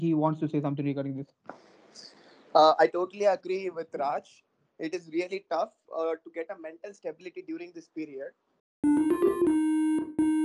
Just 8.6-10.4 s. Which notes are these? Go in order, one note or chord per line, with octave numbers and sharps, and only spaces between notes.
D4
D#4
F4
G4
F4
D#4
D#4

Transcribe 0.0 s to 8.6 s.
He wants to say something regarding this. Uh, I totally agree with Raj. It is really tough uh, to get a mental stability during this period